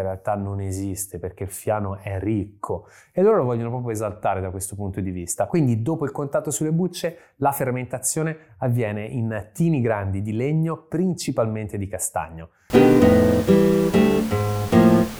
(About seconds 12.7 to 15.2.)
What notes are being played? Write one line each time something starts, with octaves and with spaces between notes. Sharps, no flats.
B2 D3 D#3 B3 D#4 G4
F2 A2 B3 D#4
E3 G3
D2 G3 A3
G#2
A2 F3 A#3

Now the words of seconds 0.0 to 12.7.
realtà non esiste perché il fiano è ricco e loro lo vogliono proprio esaltare da questo punto di vista. Quindi dopo il contatto sulle bucce la fermentazione avviene in tini grandi di legno principalmente di castagno